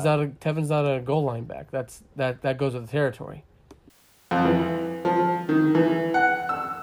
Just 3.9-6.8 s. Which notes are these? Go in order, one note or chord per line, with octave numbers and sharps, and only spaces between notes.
F2
E3
F3
D#3
E3
F#5
E6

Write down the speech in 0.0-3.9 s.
Uh, not a Tevin's not a goal line back. That's that that goes with the territory.